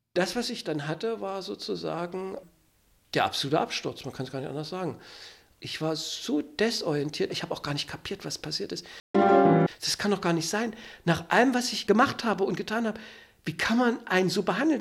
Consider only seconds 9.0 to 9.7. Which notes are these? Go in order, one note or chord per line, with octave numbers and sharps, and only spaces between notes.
G3 F4
G4
C#4 F4
E3